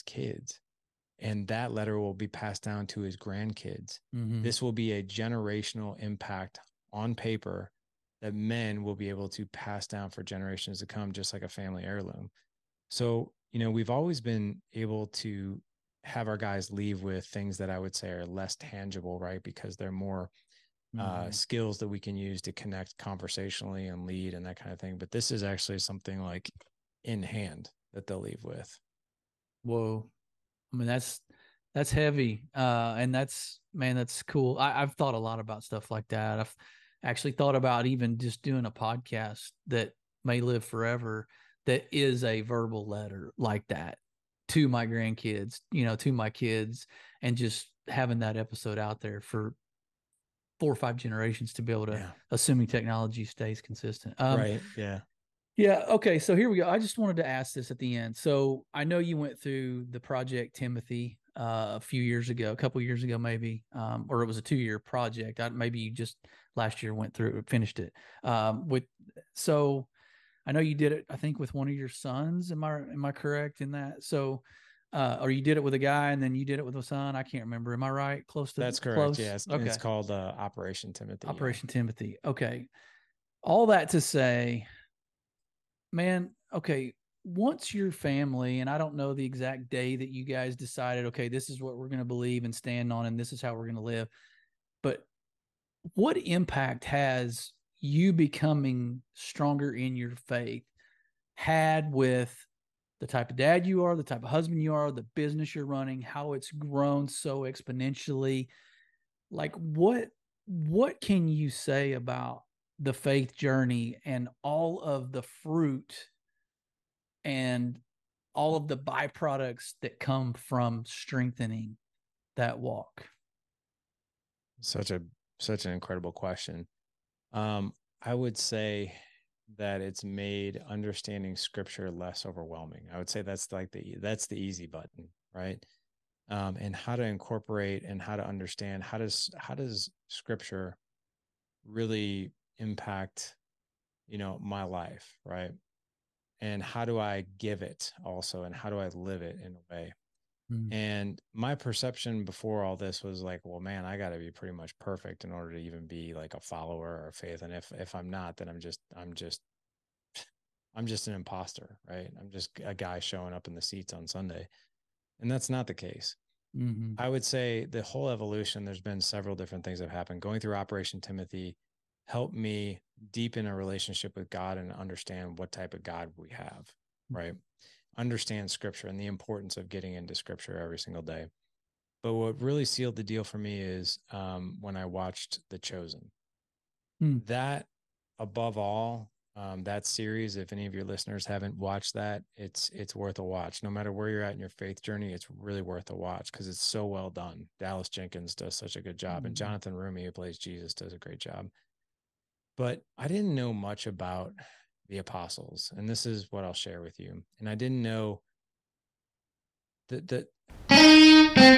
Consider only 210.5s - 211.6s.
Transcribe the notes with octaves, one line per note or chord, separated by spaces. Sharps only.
C#4
D#4
C4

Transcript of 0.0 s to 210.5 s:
kids, and that letter will be passed down to his grandkids. Mm-hmm. This will be a generational impact on paper that men will be able to pass down for generations to come, just like a family heirloom. So, you know, we've always been able to have our guys leave with things that I would say are less tangible, right? Because they're more uh, mm-hmm. uh, skills that we can use to connect conversationally and lead and that kind of thing. But this is actually something like in hand that they'll leave with. Whoa. I mean, that's, that's heavy. Uh, and that's, man, that's cool. I, I've thought a lot about stuff like that. I've actually thought about even just doing a podcast that may live forever that is a verbal letter like that to my grandkids, you know, to my kids, and just having that episode out there for four or five generations to be able to, yeah. assuming technology stays consistent. Um, right. Yeah. Yeah. Okay. So here we go. I just wanted to ask this at the end. So I know you went through the project Timothy uh, a few years ago, a couple years ago, maybe, um, or it was a two year project. I, maybe you just last year went through, finished it. Um, with so I know you did it. I think with one of your sons. Am I am I correct in that? So uh, or you did it with a guy and then you did it with a son. I can't remember. Am I right? Close to that's correct. Close? Yes. Okay. It's called uh, Operation Timothy. Operation yeah. Timothy. Okay. All that to say, man. Okay. Once your family, and I don't know the exact day that you guys decided, okay, this is what we're going to believe and stand on, and this is how we're going to live. But what impact has you becoming stronger in your faith had with the type of dad you are, the type of husband you are, the business you're running, how it's grown so exponentially. Like what what can you say about the faith journey and all of the fruit and all of the byproducts that come from strengthening that walk? Such a such an incredible question. Um, I would say that it's made understanding scripture less overwhelming. I would say that's like the that's the easy button, right? Um, and how to incorporate and how to understand how does how does scripture really impact you know my life, right? And how do I give it also, and how do I live it in a way? Mm. And my perception before all this was like, well, man, I got to be pretty much perfect in order to even be like a follower or faith. And if if I'm not, then I'm just I'm just I'm just an imposter, right? I'm just a guy showing up in the seats on Sunday. And that's not the case. Mm-hmm. I would say the whole evolution, there's been several different things that have happened. Going through Operation Timothy helped me deepen a relationship with God and understand what type of God we have, right? Understand scripture and the importance of getting into scripture every single day. But what really sealed the deal for me is um, when I watched The Chosen. Hmm. That, above all, um, that series, if any of your listeners haven't watched that, it's it's worth a watch. No matter where you're at in your faith journey, it's really worth a watch because it's so well done. Dallas Jenkins does such a good job, and Mhm. Jonathan Roumie, who plays Jesus, does a great job. But I didn't know much about the apostles, and this is what I'll share with you. And I didn't know that that